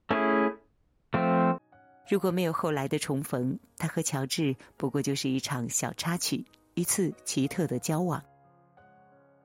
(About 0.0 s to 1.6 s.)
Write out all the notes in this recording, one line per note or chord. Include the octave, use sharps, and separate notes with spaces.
A3 C#4 E4 G#4
F3 A3 C4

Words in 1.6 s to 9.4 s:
如果没有后来的重逢，她和乔治不过就是一场小插曲，一次奇特的交往。